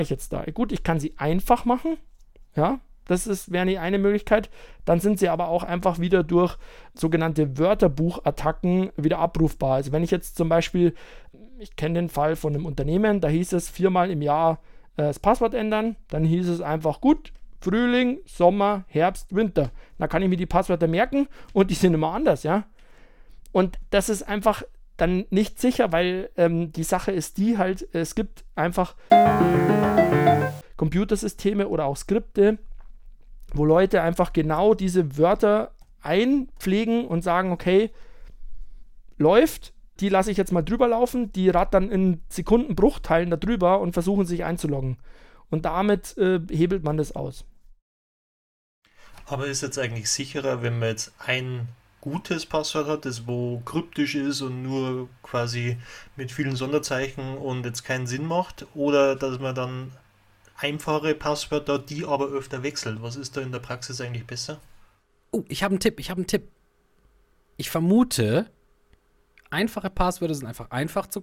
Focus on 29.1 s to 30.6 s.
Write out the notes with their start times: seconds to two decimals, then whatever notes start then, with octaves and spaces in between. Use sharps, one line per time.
29.11 G#3 F5
29.25 D2
29.40 F3
29.54 D3
29.69 G#3
29.83 D2 D5
29.97 F3 E5
30.12 D3
30.26 G#2 F5
30.41 C5